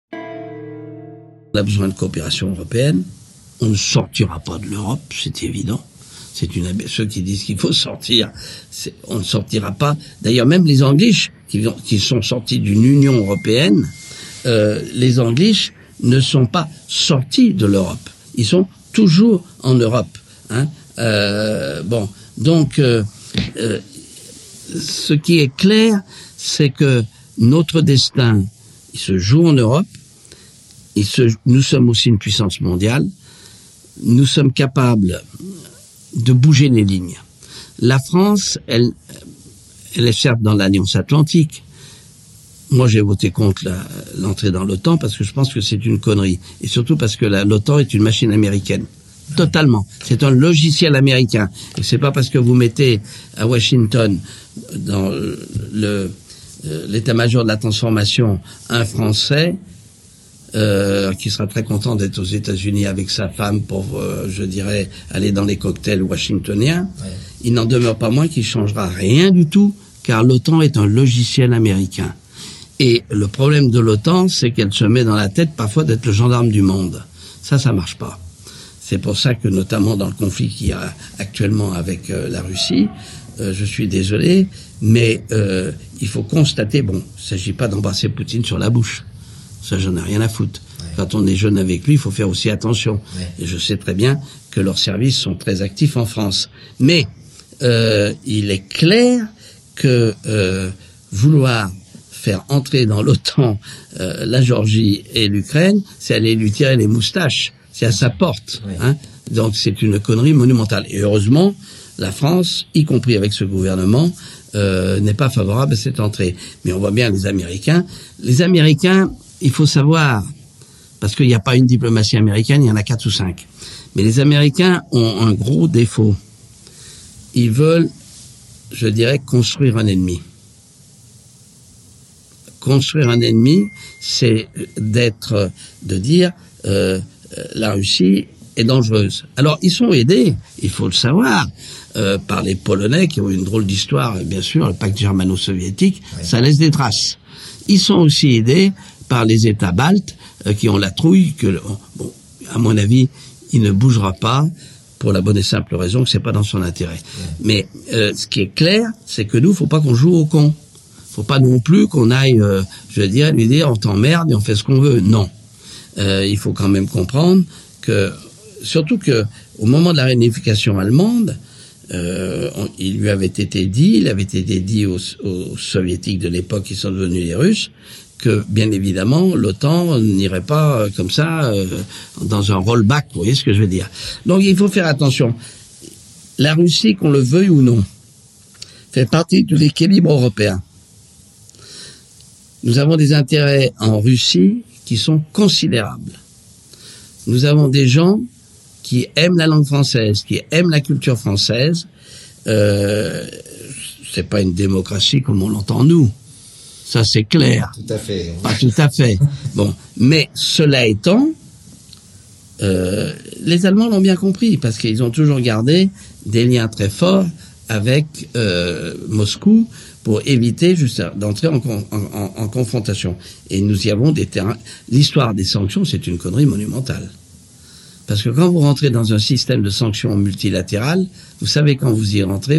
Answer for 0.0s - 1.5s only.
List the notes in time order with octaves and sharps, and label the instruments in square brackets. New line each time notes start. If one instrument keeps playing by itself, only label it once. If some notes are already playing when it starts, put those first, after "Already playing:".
[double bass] A#2 D#3 [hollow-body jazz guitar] E4 [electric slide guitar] A4 F5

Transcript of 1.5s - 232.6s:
a besoin de coopération européenne. On ne sortira pas de l'Europe, c'est évident. C'est une ceux qui disent qu'il faut sortir, on ne sortira pas. D'ailleurs, même les Anglish qui, ont- qui sont sortis d'une Union européenne, euh, les Anglish ne sont pas sortis de l'Europe. Ils sont toujours en Europe. Hein. Euh, bon, donc euh, euh, ce qui est clair, c'est que notre destin, il se joue en Europe. Nous sommes aussi une puissance mondiale. Nous sommes capables de bouger les lignes. La France, elle, elle est certes dans l'Alliance Atlantique. Moi, j'ai voté contre l'entrée dans l'OTAN parce que je pense que c'est une connerie. Et surtout parce que l'OTAN est une machine américaine. Totalement. C'est un logiciel américain. Et c'est pas parce que vous mettez à Washington, dans euh, l'état-major de la transformation, un Français, euh, qui sera très content d'être aux États-Unis avec sa femme pour, euh, je dirais, aller dans les cocktails washingtoniens. Ouais. Il n'en demeure pas moins qu'il changera rien du tout, car l'OTAN est un logiciel américain. Et le problème de l'OTAN, c'est qu'elle se met dans la tête parfois d'être le gendarme du monde. Ça, ça marche pas. C'est pour ça que, notamment dans le conflit qu'il y a actuellement avec euh, la Russie, euh, je suis désolé, mais euh, il faut constater, bon, il ne s'agit pas d'embrasser Poutine sur la bouche. Ça, j'en ai rien à foutre. Quand on est jeune avec lui, il faut faire aussi attention. Ouais. Et je sais très bien que leurs services sont très actifs en France. Mais euh, il est clair que euh, vouloir faire entrer dans l'OTAN euh, la Géorgie et l'Ukraine, c'est aller lui tirer les moustaches. C'est à sa porte. Ouais. Hein. Donc c'est une connerie monumentale. Et heureusement, la France, y compris avec ce gouvernement, euh, n'est pas favorable à cette entrée. Mais on voit bien les Américains. Les Américains, il faut savoir, parce qu'il n'y a pas une diplomatie américaine, il y en a quatre ou cinq. Mais les Américains ont un gros défaut. Ils veulent, je dirais, construire un ennemi. Construire un ennemi, c'est d'être, de dire, euh, euh, la Russie est dangereuse. Alors, ils sont aidés, il faut le savoir, euh, par les Polonais qui ont une drôle d'histoire, bien sûr, le pacte germano-soviétique, ça laisse des traces. Ils sont aussi aidés par les États baltes euh, qui ont la trouille que, bon, à mon avis, il ne bougera pas pour la bonne et simple raison que c'est pas dans son intérêt. Mais euh, ce qui est clair, c'est que nous, faut pas qu'on joue au con. Faut pas non plus qu'on aille, euh, je veux dire, lui dire on t'emmerde et on fait ce qu'on veut. Non. Euh, il faut quand même comprendre que, surtout que au moment de la réunification allemande, euh, on- il lui avait été dit, il avait été dit aux, aux soviétiques de l'époque qui sont devenus les Russes, que bien évidemment l'OTAN n'irait pas euh, comme ça euh, dans un rollback, vous voyez ce que je veux dire. Donc il faut faire attention. La Russie, qu'on le veuille ou non, fait partie de l'équilibre européen. Nous avons des intérêts en Russie qui sont considérables. Nous avons des gens qui aiment la langue française, qui aiment la culture française. Euh, c'est pas une démocratie comme on l'entend nous. Ça c'est clair. Tout à fait. Pas tout à fait. Bon, mais cela étant, euh, les Allemands l'ont bien compris parce qu'ils ont toujours gardé des liens très forts avec euh, Moscou pour éviter juste d'entrer en, con- en- en- en confrontation. Et nous y avons des terrains. L'histoire des sanctions, c'est une connerie monumentale. Parce que quand vous rentrez dans un système de sanctions multilatérales, vous savez quand vous y rentrez,